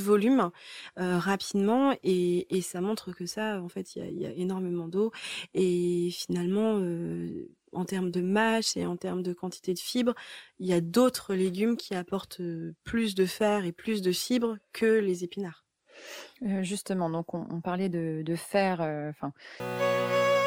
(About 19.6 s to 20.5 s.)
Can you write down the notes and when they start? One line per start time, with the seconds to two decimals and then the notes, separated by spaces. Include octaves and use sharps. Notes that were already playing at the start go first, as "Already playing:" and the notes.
Already playing: B2 F#3 B3
19.78 C#5
20.11 C#5